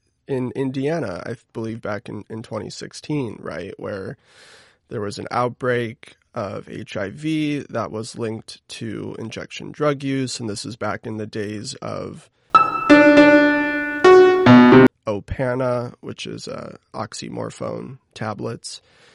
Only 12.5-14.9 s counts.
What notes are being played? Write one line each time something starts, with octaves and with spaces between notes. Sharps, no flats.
E6
D4
D4
F#4
B2
C3